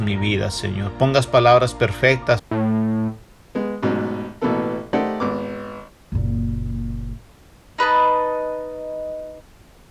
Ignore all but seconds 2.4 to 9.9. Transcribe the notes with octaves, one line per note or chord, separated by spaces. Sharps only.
A2
G#3 B3
A1 G#2 B2 F#3
A1 B2 E3 A#3 B3 A4
A3 D#4 G4 C5 D5 F#5
G#1 B3 D6
F#1 A#2
D#4 B4 D#5 A5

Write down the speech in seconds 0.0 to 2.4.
mi vida, Señor. Pongas palabras perfectas